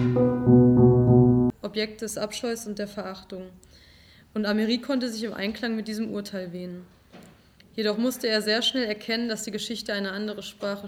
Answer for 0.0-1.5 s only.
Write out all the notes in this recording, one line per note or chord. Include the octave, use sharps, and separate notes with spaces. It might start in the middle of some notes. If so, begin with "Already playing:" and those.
Already playing: B2
B3
B2
B2
B2